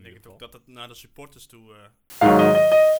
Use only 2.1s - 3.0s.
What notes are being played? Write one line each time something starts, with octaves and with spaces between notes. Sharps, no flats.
G#2 D#3 F#3 F5
D#5
D#5
D#5